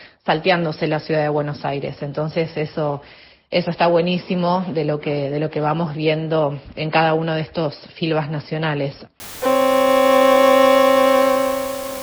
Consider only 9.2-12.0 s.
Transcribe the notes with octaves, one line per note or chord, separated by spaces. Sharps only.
C4 C#5